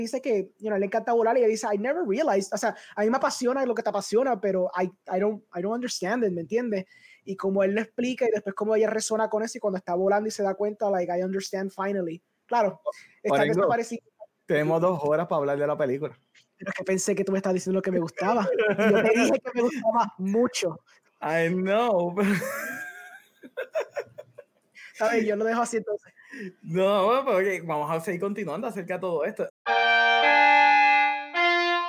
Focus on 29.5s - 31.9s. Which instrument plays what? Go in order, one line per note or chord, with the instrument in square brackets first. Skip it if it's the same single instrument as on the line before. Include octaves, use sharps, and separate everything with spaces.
[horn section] A#3 A#4 D5 G5
D4 G#5
F4